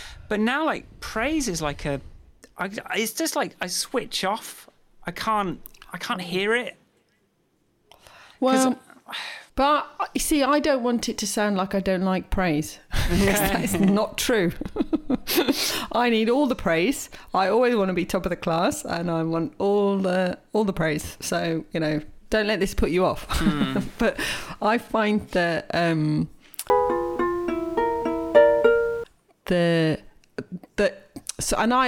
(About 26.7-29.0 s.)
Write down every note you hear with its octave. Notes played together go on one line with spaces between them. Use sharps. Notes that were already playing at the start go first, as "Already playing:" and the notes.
Already playing: G#4 B4
F4
F4
E4
A#4
E4
A#4 D5
A#4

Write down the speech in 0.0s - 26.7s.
but now like praise is like a I, it's just like I switch off I can't I can't hear it. Well but you see i don't want it to sound like i don't like praise. 'Cause that is not true. I need all the praise. I always want to be top of the class and i want all the all the praise. So you know don't let this put you off. But i find that um